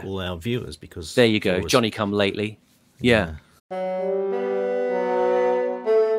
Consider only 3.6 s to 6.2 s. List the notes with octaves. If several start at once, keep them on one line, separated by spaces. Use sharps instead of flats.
F#3
G3
B3
F#3
A3 A4